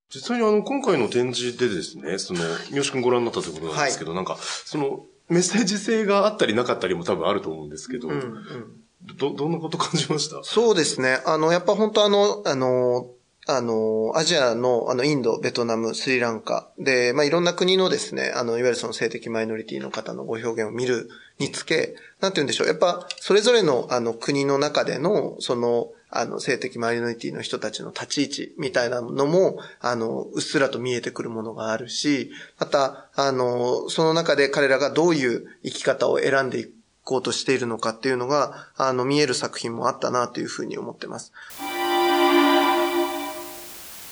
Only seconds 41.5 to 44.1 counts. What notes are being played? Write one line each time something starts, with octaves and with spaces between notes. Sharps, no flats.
D4 F4 D#5 G5 B5 D6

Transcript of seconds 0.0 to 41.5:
実際にあの、今回の展示でですね、その、三好くんご覧になったということなんですけど、なんか、その、メッセージ性があったりなかったりも多分あると思うんですけど、うん、うん。ど、どんなこと感じました？そうですね。あの、やっぱ本当あの、あの、あの、アジアの、あの、インド、ベトナム、スリランカで、まあ、いろんな国のですね、あの、いわゆるその性的マイノリティの方のご表現を見るにつけ、なんて言うんでしょう。やっぱ、それぞれの、あの、国の中での、その、あの、性的マイノリティの人たちの立ち位置みたいなのも、あの、うっすらと見えてくるものがあるし、また、あの、その中で彼らがどういう生き方を選んでいくこうとしているのかっていうのが、あの、見える作品もあったなというふうに思ってます。